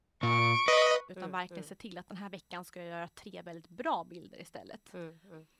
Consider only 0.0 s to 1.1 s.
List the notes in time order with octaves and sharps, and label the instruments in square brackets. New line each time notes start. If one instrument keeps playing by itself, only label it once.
[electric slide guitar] A#2 [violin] C#6 D7
[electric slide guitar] B4 [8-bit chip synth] D#5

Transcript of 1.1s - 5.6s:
Utan Mm, verkligen mm. se till att den här veckan ska jag göra tre väldigt bra bilder istället. Mm, mm.